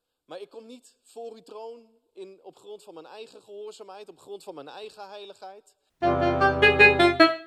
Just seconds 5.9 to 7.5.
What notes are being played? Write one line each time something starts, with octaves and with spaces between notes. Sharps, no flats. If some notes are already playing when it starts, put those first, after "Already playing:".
E2 C3 G3 F4
F4
G4
G#4
G#4
F4
E4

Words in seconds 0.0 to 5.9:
Maar ik kom niet voor uw troon in, op grond van mijn eigen gehoorzaamheid, op grond van mijn eigen heiligheid.